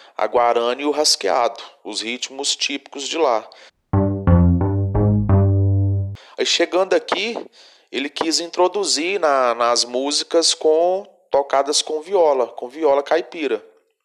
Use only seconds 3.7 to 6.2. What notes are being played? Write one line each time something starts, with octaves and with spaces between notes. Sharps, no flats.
G2
F2
G2
G#1 G#2
G2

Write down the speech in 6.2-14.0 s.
Aí chegando aqui, ele quis introduzir na, nas músicas com tocadas com viola, com viola caipira.